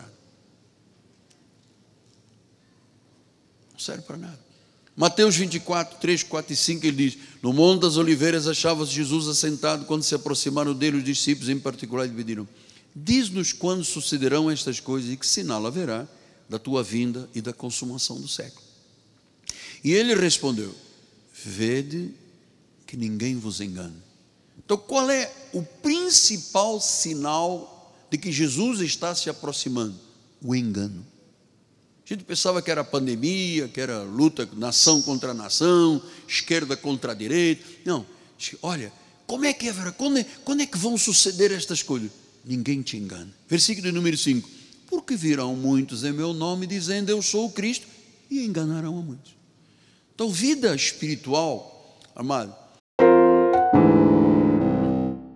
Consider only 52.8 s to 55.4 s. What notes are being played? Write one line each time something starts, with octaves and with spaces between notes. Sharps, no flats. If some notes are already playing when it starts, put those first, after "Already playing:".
F2 F4 A#4 C5
F#5
D2 G#2 E3
C2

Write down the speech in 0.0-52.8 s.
nada. Não serve para nada. Mateus 24, 3, 4 e 5, ele diz: No Monte das Oliveiras achava-se Jesus assentado. Quando se aproximaram dele, os discípulos em particular lhe pediram: Diz-nos quando sucederão estas coisas e que sinal haverá da tua vinda e da consumação do século. E ele respondeu: Vede que ninguém vos engane. Então, qual é o principal sinal de que Jesus está se aproximando? O engano. A gente pensava que era pandemia, que era luta nação contra nação, esquerda contra a direita. Não, olha, como é que é, quando é, quando é que vão suceder estas coisas? Ninguém te engana. Versículo número 5: Porque virão muitos em meu nome dizendo eu sou o Cristo e enganarão a muitos. Então, vida espiritual, amado,